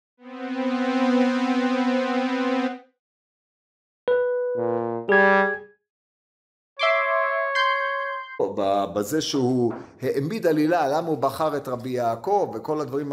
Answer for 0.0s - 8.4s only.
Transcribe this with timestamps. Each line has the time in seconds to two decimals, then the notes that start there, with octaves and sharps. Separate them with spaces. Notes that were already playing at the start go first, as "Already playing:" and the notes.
0.17 B3 C4
4.08 B4
4.56 A#2
5.09 G3 G#4 G#6
6.79 C#5 E5 C6 D6
7.55 C6 G6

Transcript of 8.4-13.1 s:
בזה שהוא העמיד עלילה, למה הוא בחר את רבי יעקב וכל הדברים